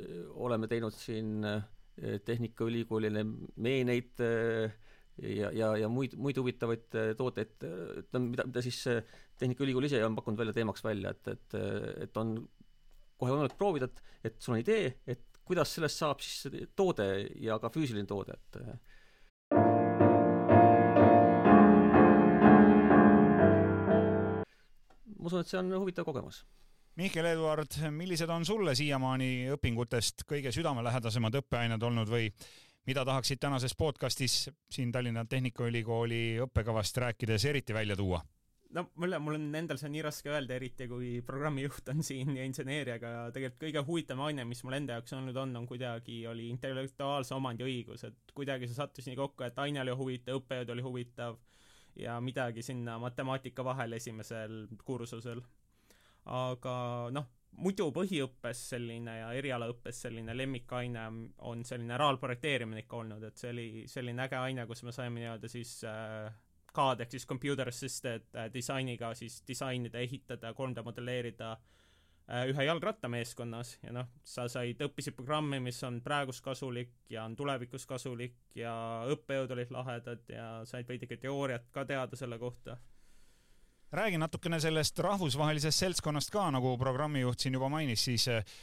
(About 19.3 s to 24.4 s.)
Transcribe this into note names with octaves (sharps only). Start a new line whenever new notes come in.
A2 F3 A#3 D4
A2 F3 A#3 D4
A2 F3 A#3 D4
A2 F3 A#3 D4
D2 D3 F3 G#3
D2 D3 F3 G#3
D2 D3 F3 G#3
D2 D3 F3 G#3
G2 E3 A3
G2 E3 A3